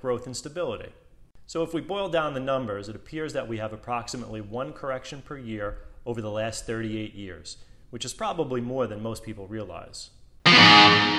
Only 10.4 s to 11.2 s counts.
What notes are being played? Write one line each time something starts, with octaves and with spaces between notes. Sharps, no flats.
F3
B3
G#2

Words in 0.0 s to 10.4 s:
growth and stability. So, if we boil down the numbers, it appears that we have approximately one correction per year over the last 38 years, which is probably more than most people realize.